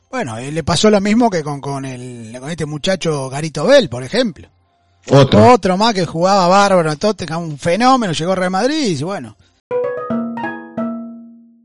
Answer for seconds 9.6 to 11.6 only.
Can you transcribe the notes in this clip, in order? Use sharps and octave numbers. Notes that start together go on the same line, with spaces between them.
B4
C#5
D#5
A#3 E5
A#5
E4 G#5
A#3 E5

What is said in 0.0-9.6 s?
Bueno, eh, le pasó lo mismo que con, con, el, con este muchacho Garito Bell, por ejemplo. Otro. Otro más que jugaba bárbaro en Tottenham, un fenómeno, llegó a Real Madrid y bueno,